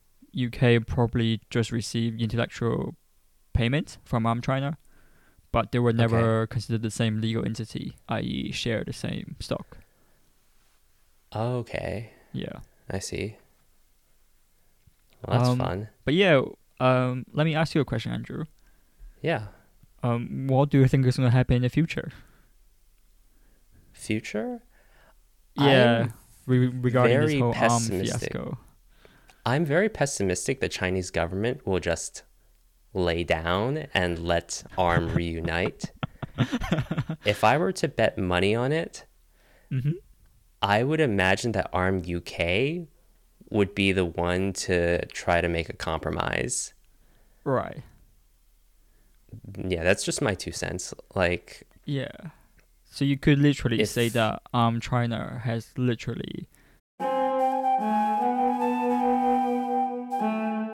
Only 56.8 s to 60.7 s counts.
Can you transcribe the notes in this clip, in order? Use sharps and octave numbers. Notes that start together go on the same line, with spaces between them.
C4 G#5
G5
G#5
G5
A3 G#5
B3 F#5
G5
G#5
A5
G#5
G5
G5
A3 G#5